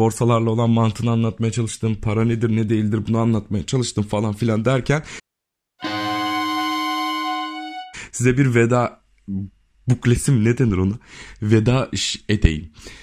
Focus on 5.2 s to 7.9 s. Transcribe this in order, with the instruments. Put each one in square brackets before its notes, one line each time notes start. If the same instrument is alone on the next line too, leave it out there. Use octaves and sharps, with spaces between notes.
[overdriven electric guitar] D#4 C5 [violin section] F#5 [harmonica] C6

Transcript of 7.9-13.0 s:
size bir veda buklesim ne denir onu? Veda edeyim.